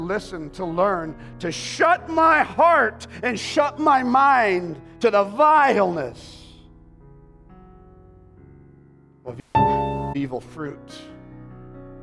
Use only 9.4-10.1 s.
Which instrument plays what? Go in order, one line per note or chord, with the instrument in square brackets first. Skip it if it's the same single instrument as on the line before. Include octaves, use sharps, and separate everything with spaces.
[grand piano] C#2 C#3 G3 A5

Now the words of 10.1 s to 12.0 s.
evil fruit.